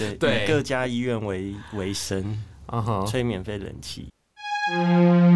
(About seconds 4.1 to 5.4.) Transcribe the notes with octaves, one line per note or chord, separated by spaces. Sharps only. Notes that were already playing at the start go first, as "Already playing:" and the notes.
G#5
F3